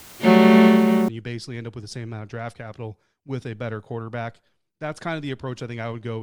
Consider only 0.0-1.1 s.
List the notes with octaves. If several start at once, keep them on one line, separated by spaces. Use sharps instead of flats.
F#3 G3 A3